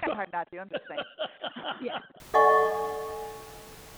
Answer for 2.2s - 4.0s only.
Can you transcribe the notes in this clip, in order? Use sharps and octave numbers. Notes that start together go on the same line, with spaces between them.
A4 D5 D#5 F#5 G#5 C#6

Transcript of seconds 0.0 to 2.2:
It's kind of hard not to. I'm just saying. yeah,